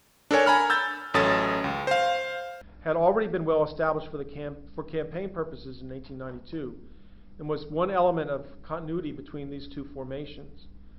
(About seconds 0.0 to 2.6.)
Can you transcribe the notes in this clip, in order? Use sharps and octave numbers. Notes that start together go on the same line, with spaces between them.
D4 A4 A#4 C#5 G#5
G#5 A#5 B5 F6
E6 G6 A6
A1 F#2 C#4 A4 D#6 A6
C#2
C5 F5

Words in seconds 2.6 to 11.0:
had already been well established for, the for campaign purposes in 1892 and was one element of continuity between these two formations.